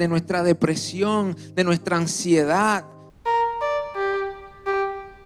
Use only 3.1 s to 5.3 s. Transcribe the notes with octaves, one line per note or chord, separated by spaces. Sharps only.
A#4
D5
G4
G4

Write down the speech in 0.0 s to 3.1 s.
de nuestra depresión, de nuestra ansiedad,